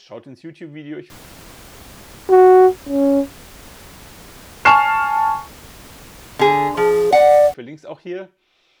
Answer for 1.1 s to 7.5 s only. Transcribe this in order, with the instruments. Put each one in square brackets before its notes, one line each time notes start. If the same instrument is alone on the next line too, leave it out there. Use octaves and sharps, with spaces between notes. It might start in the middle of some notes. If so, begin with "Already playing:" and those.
[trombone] F#4
C#4
[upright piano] G#5 A5 C#6 F6 C7 E7
[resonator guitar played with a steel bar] D3 G#4
[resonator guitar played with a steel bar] F3 [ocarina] G#4
[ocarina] D5 [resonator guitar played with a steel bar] F#5